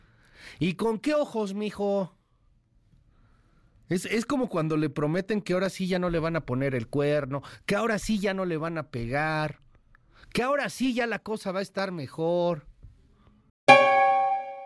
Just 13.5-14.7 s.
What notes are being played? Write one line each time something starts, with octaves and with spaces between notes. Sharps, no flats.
C#5 G5